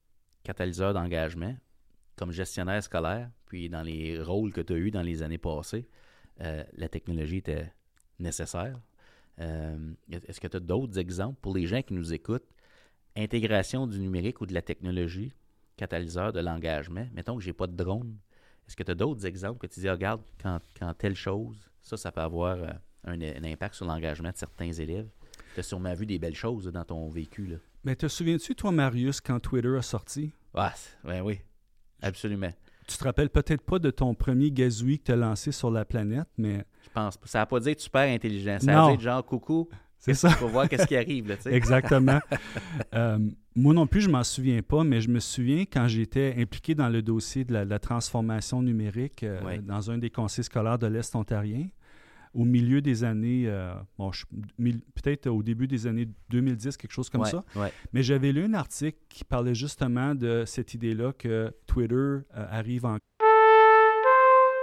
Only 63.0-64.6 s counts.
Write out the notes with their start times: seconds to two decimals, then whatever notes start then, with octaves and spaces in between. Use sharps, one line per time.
63.22 A4
64.05 C5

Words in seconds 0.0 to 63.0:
catalyseur d'engagement, comme gestionnaire scolaire, puis dans les rôles que tu as eus dans les années passées, euh, la technologie était nécessaire. Est-ce que tu as d'autres exemples pour les gens qui nous écoutent? Intégration du numérique ou de la technologie, catalyseur de l'engagement. Mettons que j'ai pas de drone. Est-ce que tu as d'autres exemples que tu dis, Ah, regarde, quand, quand telle chose, ça, ça peut avoir euh, un, un impact sur l'engagement de certains élèves? Tu as sûrement vu des belles choses dans ton vécu. Là. Mais te souviens-tu, toi, Marius, quand Twitter a sorti? Ah, ouais, oui, absolument. Tu te rappelles peut-être pas de ton premier gazouille que tu as lancé sur la planète, mais Je pense pas. Ça n'a pas dit super intelligent. Ça Non. a dit genre coucou, c'est ça. pour voir qu'est-ce qui arrive. Là, tu sais? Exactement. Euh, moi non plus, je m'en souviens pas, mais je me souviens quand j'étais impliqué dans le dossier de la, de la transformation numérique euh, dans un des conseils scolaires de l'Est ontarien, au milieu des années, euh, bon, peut-être au début des années 2010, quelque chose comme Ouais, ça. ouais. Mais j'avais lu un article qui parlait justement de cette idée-là que Twitter arrive en